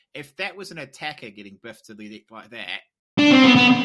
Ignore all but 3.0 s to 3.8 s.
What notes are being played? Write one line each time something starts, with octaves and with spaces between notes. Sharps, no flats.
D4
C4
B3
B3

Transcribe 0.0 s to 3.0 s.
if that was an attacker getting biffed to the neck like that,